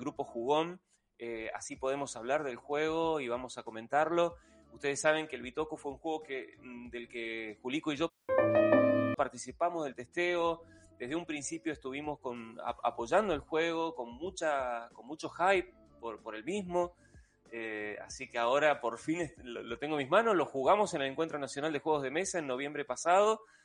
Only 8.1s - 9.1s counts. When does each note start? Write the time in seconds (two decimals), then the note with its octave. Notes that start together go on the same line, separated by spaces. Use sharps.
8.29 C5
8.38 A2 D5
8.55 A2 D#5
8.72 C4 D5
8.90 A2